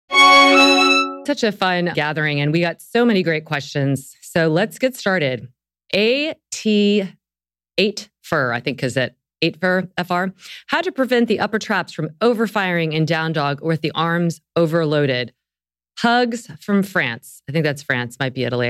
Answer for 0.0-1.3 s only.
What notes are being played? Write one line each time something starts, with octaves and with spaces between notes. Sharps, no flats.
C#4 F#4 C#6
E6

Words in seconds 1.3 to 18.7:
such a fun gathering, and we got so many great questions. So let's get started. AT8 Fur, I think, is it? 8 Fur FR. How to prevent the upper traps from overfiring in down dog or with the arms overloaded. Hugs from France. I think that's France, might be Italy.